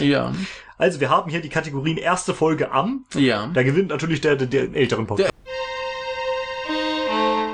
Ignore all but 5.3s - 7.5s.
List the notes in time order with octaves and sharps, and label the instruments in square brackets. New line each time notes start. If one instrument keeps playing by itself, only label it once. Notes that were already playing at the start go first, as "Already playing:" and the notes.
[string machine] C5 A#5
[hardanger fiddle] D#4
A3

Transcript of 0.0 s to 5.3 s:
Ja. Also wir haben hier die Kategorien erste Folge am. Ja. Da gewinnt natürlich der, der, der älteren Podcast.